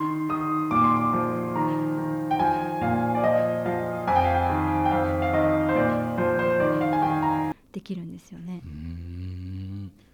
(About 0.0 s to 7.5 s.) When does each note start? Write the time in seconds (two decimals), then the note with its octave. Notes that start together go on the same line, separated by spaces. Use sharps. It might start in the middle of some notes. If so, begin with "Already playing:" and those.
Already playing: D#3 C6
0.29 D#3 D#6
0.71 A#2 D6
0.84 C6
0.97 D6
1.13 F3
1.56 D#3 A#5
1.97 D#3
2.31 G5
2.39 F3 G#5
2.81 A#2 F5
3.15 D5
3.23 F3 D#5
3.66 F3 F5
4.07 F2 G#5
4.16 G5
4.25 F5
4.34 G5
4.50 D#3
4.85 G5
4.91 F2 F5
5.22 F5
5.33 D#3 D#5
5.69 C5
5.75 A#2 D5
6.18 F3 C5
6.39 C5
6.60 D#3 D5
6.81 F5
6.93 G#5
7.02 D#3 G5
7.22 A#5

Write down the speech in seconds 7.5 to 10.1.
できるんですよねうー。ん